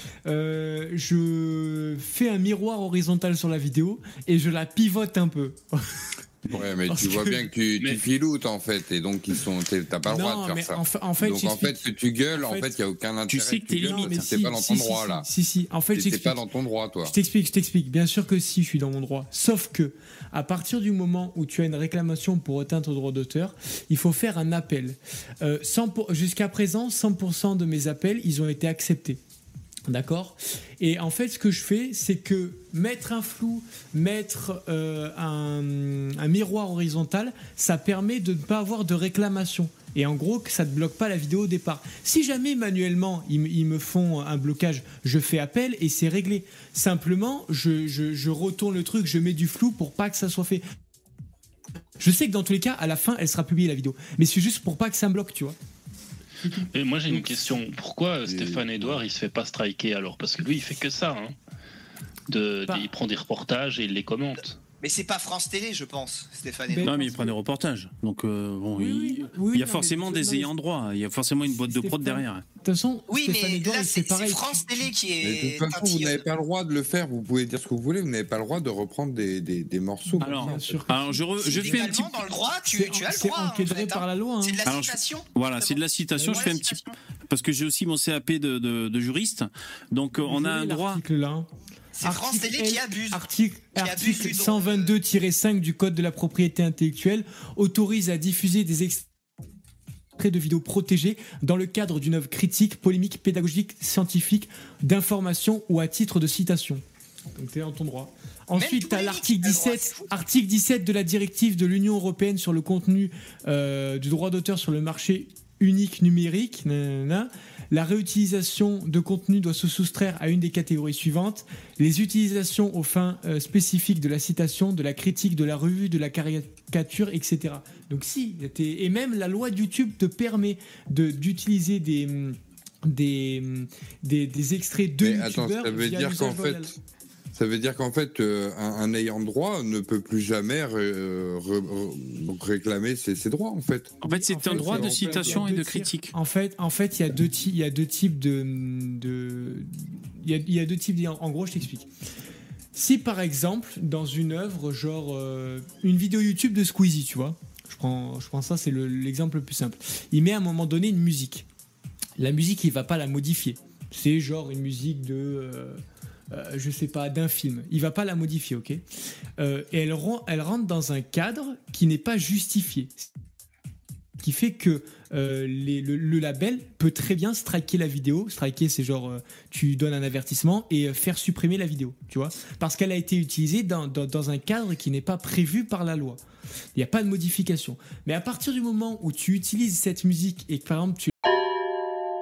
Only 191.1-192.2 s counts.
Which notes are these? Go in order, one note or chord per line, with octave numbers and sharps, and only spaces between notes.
F#4 G4 D#5 F5 A5